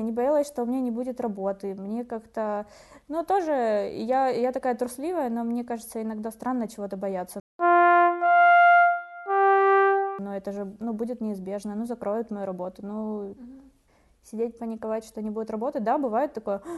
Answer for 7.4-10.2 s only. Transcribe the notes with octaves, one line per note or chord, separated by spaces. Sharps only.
F4
F5
G4